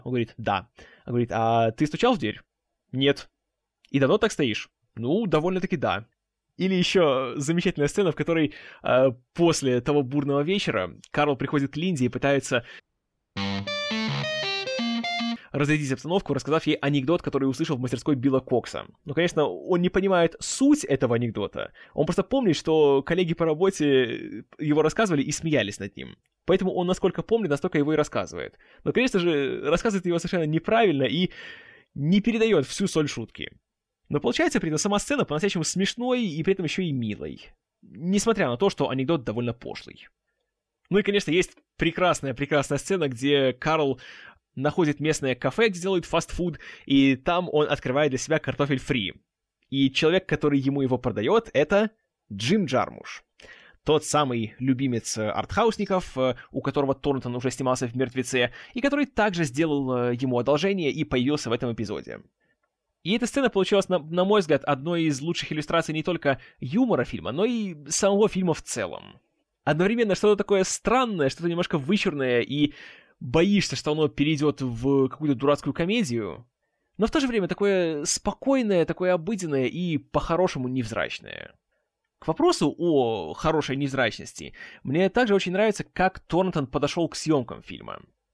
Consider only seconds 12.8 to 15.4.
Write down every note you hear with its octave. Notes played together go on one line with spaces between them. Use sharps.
G2
D5
A3
C#2
D#5
G4
C5
A#3
F5
A#3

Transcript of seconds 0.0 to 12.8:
Он говорит, да. Он говорит, а ты стучал в дверь? Нет. И давно так стоишь? Ну, довольно-таки да. Или еще замечательная сцена, в которой э, после того бурного вечера Карл приходит к Линде и пытается